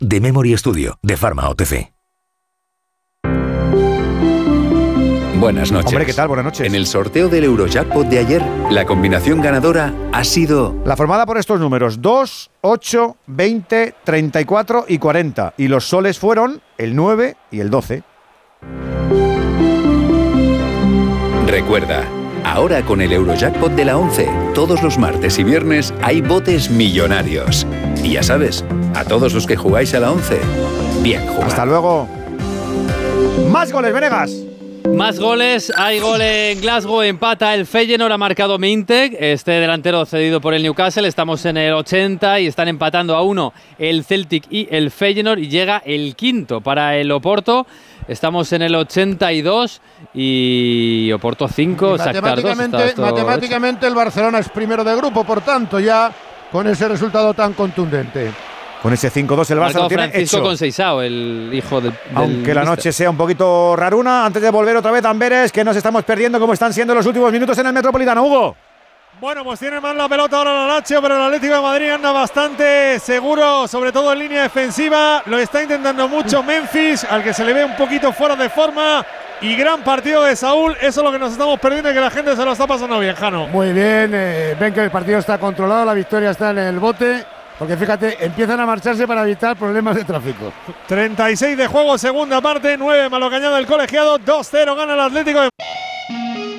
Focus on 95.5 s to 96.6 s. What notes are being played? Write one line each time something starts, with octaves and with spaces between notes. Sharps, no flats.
E5 F#5
F5 F#5
A#3
G#4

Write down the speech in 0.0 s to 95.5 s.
The Memory Studio, de Pharma OTC. Buenas noches. Hombre, ¿qué tal? Buenas noches. En el sorteo del Eurojackpot de ayer, la combinación ganadora ha sido... La formada por estos números, 2, 8, 20, 34 y 40. Y los soles fueron el 9 y el 12. Recuerda, ahora con el Eurojackpot de la 11, todos los martes y viernes hay botes millonarios. Y ya sabes, a todos los que jugáis a la 11, bien jugado. Hasta luego. Más goles, Venegas. Más goles, hay gol en Glasgow, empata el Feyenoord, ha marcado Mintek, este delantero cedido por el Newcastle, estamos en el 80 y están empatando a uno el Celtic y el Feyenoord y llega el quinto para el Oporto, estamos en el 82 y Oporto 5, matemáticamente, matemáticamente el Barcelona es primero de grupo, por tanto ya con ese resultado tan contundente. Con ese 5-2 el Barça lo tiene Francisco con Seisao, el hijo del, Aunque la noche sea un poquito raruna, antes de volver otra vez a Amberes, que nos estamos perdiendo como están siendo los últimos minutos en el Metropolitano, Hugo. Bueno, pues tiene más la pelota ahora la Lazio, pero el Atlético de Madrid anda bastante seguro, sobre todo en línea defensiva. Lo está intentando mucho Memphis, al que se le ve un poquito fuera de forma. Y gran partido de Saúl, eso es lo que nos estamos perdiendo y que la gente se lo está pasando bien, Jano. Muy bien, eh, ven que el partido está controlado, la victoria está en el bote. Porque fíjate, empiezan a marcharse para evitar problemas de tráfico. 36 de juego, segunda parte, 9 malo cañado el colegiado, 2-0 gana el Atlético de